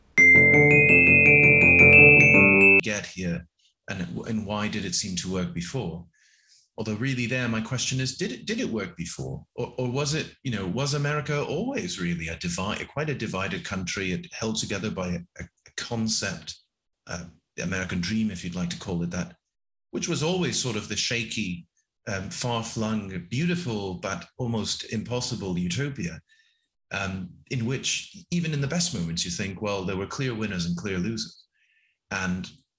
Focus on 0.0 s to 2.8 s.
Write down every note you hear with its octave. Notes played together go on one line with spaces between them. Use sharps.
F2 C7
F1 C7
D3 C#7
F1 D#7
F2 E7
F1 D#7
D3 D7
F1 D7
F2 D#7
F1 D7
E7
D3
F1 C#7
G2 D#7
G3
E7